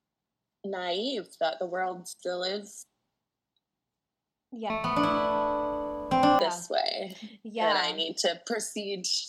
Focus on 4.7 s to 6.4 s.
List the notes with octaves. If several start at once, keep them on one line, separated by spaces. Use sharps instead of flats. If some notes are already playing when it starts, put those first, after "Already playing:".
Already playing: A3
B3
D4
E4
C4
D4